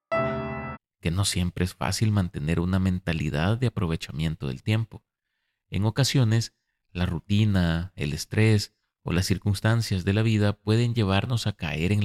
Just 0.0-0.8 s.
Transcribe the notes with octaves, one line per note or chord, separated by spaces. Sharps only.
E1 D2 C3 E5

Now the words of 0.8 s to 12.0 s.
que no siempre es fácil mantener una mentalidad de aprovechamiento del tiempo. En ocasiones, la rutina, el estrés o las circunstancias de la vida pueden llevarnos a caer en